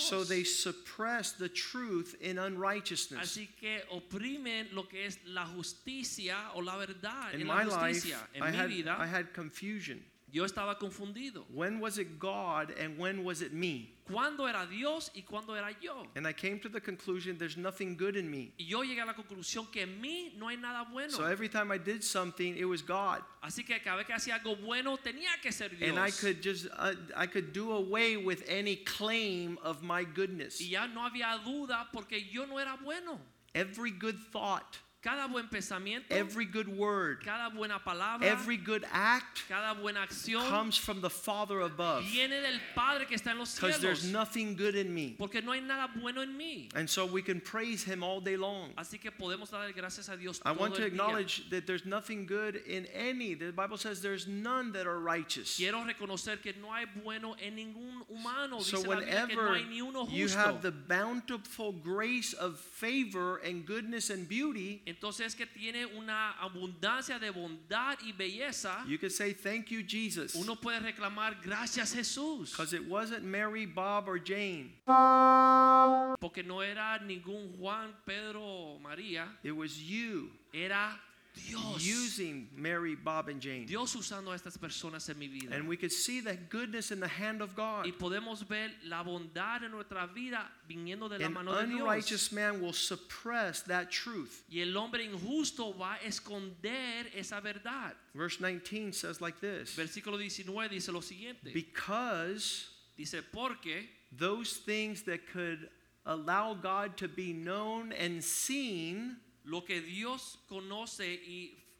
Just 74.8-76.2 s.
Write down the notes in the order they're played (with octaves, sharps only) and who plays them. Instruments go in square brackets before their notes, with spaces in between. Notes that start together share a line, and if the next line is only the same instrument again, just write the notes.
[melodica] C4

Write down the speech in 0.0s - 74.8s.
So they suppress the truth in unrighteousness. Así que oprimen lo que es la justicia o la verdad In en my la life. En I mi had, vida I had confusion. Yo estaba confundido. When was it God and when was it me? ¿Cuándo era Dios y cuándo era yo? And I came to the conclusion there's nothing good in me. Y yo llegué a la conclusión que en mí no hay nada bueno. So every time I did something, it was God. Así que cada vez que hacía algo bueno tenía que ser Dios. And I could just uh, I could do away with any claim of my goodness. Y ya no había duda porque yo no era bueno. Every good thought, Cada buen pensamiento, every good word, cada buena palabra, every good act cada buena acción comes from the Father above. viene del Padre que está en los Because there's nothing good in me. Porque no hay nada bueno en mí. And so we can praise him all day long. Así que podemos darle gracias a Dios I todo want to el día. acknowledge that there's nothing good in any. The Bible says there's none that are righteous. Quiero reconocer que no hay bueno en ningún humano. So Dice la Biblia que no hay ni uno you have the bountiful grace of favor and goodness and beauty, Entonces que tiene una abundancia de bondad y belleza. you can say thank you Jesus. Uno puede reclamar gracias Jesús. Because it wasn't Mary, Bob, or Jane.